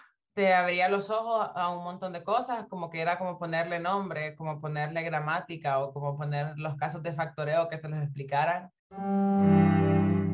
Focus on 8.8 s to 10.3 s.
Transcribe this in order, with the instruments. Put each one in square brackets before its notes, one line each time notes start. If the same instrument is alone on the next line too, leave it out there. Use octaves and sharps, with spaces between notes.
[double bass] G3
[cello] G2 E3